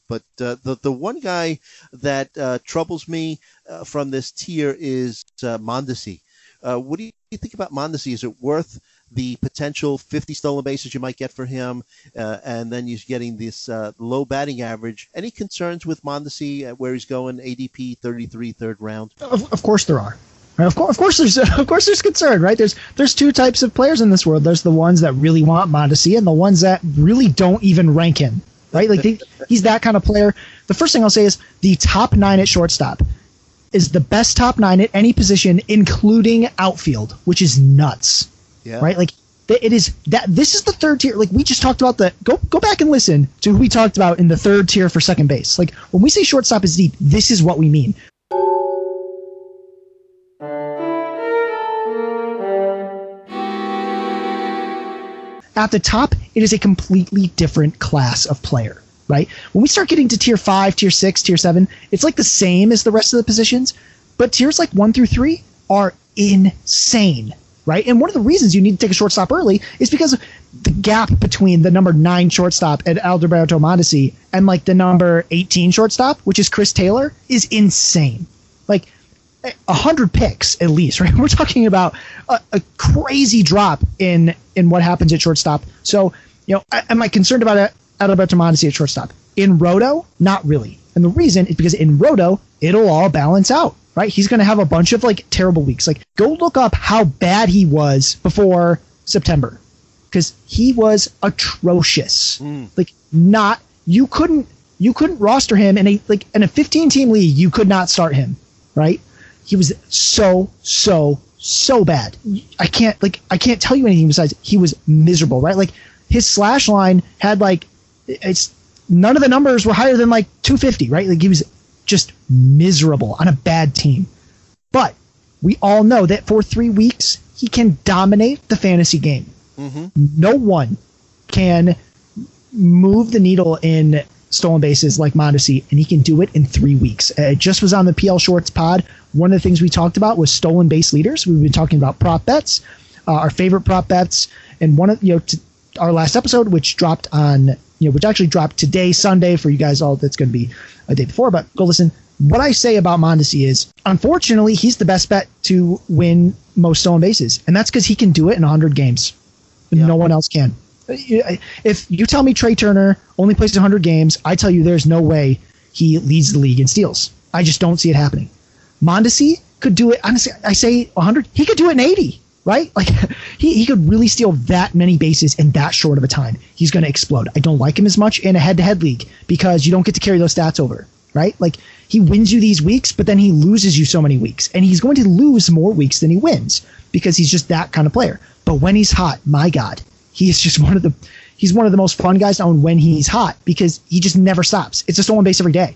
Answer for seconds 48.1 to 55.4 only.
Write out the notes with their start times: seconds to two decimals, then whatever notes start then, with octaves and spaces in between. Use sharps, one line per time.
48.31 F#4 G4 C#5 G#5 A5
50.41 D3
50.77 E4
51.17 A#4
51.50 A4
51.88 A#3
52.39 G3
53.27 G#3 A#3 B3 E4 F#4 G4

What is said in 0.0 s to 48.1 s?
But uh, the the one guy that uh, troubles me uh, from this tier is uh, Mondesi. Uh, what do you think about Mondesi? Is it worth the potential 50 stolen bases you might get for him, and then you're getting this low batting average? Any concerns with Mondesi at where he's going ADP 33 third round? Of, of course there are. Of course, of course, there's of course there's concern, right? There's there's two types of players in this world. There's the ones that really want Mondesi, and the ones that really don't even rank him, right? Like they, he's that kind of player. The first thing I'll say is the top nine at shortstop is the best top nine at any position, including outfield, which is nuts, yeah. right? Like it is that this is the third tier. Like we just talked about the go go back and listen to who we talked about in the third tier for second base. Like when we say shortstop is deep, this is what we mean.